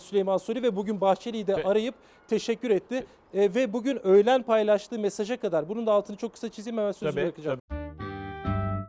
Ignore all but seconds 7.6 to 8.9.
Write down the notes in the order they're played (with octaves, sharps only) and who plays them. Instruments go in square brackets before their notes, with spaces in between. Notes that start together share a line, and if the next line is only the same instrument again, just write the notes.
[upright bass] D#2 [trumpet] D4
[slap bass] G2 [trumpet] G4
[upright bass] G1 D2 [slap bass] G2 F#3 [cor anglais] E5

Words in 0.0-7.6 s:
Süleyman Soylu ve bugün Bahçeli'yi de arayıp teşekkür etti. E, ve bugün öğlen paylaştığı mesaja kadar, bunun da altını çok kısa çizeyim hemen sözü Tabii, bırakacağım.